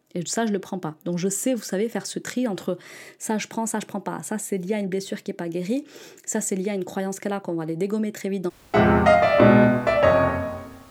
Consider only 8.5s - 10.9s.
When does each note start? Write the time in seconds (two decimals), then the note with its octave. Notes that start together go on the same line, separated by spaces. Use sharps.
8.74 E2 C3 F3 G#3 E5 F#5
9.06 D#5 F5
9.22 D5 E5
9.38 C#2 B2 G#3
9.87 D5 E5
10.03 F#1 F2 C3 C#5 D#5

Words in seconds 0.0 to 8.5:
Et ça, je le prends pas. Donc je sais, vous savez, faire ce tri entre ça je prends, ça je prends pas. Ça c'est lié à une blessure qui est pas guérie. Ça c'est lié à une croyance qu'elle a qu'on va les dégommer très vite dans